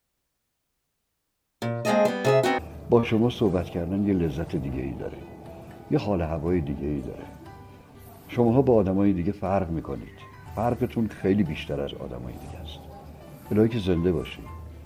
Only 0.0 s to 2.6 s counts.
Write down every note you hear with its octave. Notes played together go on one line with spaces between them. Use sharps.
A#2
G#3 A#3 C4 G#4 A4 D#5
G3 B3
C3 G#4 E5
D#3 B3 C4 D#4 F#4